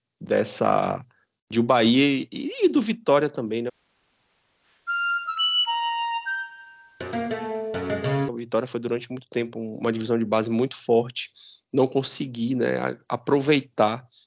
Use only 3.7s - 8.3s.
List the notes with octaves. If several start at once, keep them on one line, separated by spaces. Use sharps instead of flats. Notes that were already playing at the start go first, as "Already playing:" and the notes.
F6
E6
F#7
A#5
G6
F#2
A#3
A3
F#2
G#3
C#3